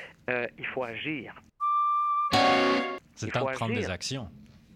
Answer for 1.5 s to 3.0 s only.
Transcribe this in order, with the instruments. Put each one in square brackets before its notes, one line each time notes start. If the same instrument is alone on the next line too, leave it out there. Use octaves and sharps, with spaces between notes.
[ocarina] D6
[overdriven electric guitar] B3 C#4 [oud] F#4 [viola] C#5 F5 [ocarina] D#5